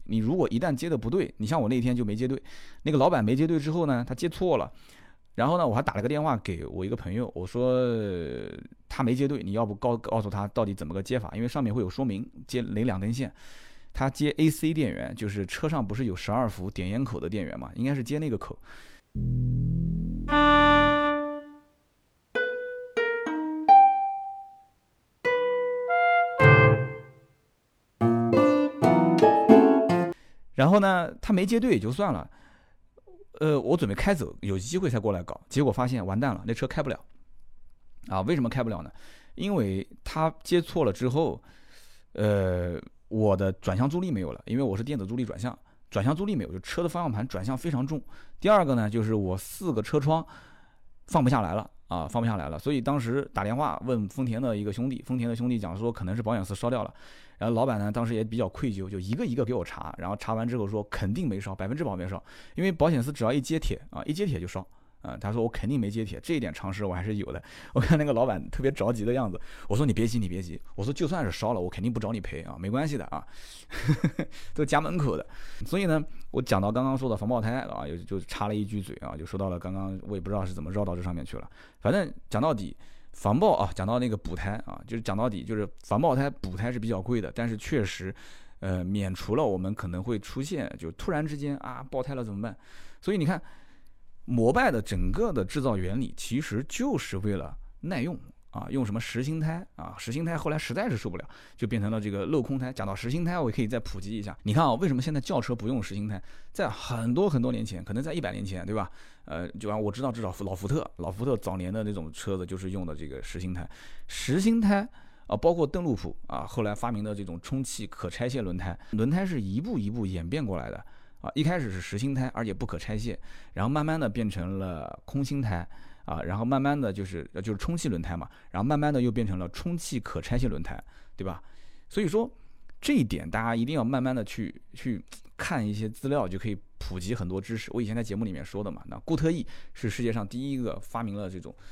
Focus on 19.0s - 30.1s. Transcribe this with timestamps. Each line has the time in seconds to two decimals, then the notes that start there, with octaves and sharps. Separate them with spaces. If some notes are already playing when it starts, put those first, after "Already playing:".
19.15 E1
20.30 D4
22.35 B4
22.97 A#4
23.26 D#4
23.68 G5
25.25 B4
25.89 F5
26.39 D2 A2 C3 C5
28.01 A#2
28.33 D4 B4 C5
28.82 E3 F#3 A3 B3 D#4 F4
29.22 A4 D5 D#5 G#5
29.49 C4 C#4 E4 F#4 G#4 A4
29.89 F3